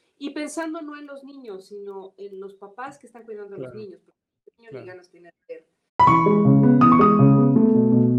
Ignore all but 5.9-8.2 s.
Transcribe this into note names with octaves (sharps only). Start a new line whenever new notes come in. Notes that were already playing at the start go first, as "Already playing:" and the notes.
B5
E3 C#6
G#3
C#3
B3
E3 D#6
C#6
G#3 D#6
C#3
B3
A3
B2
B2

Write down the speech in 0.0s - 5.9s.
Y pensando no en los niños, sino en los papás que están cuidando a los niños, porque los niños ni ganas tienen de ver.